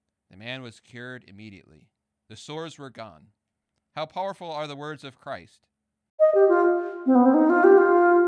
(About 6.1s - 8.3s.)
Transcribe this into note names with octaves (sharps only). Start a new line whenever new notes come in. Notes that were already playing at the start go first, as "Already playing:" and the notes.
D#5
G4
F4
C4
B3
C4
D#4
F4
G4
F4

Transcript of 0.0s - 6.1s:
the man was cured immediately. The sores were gone. How powerful are the words of Christ!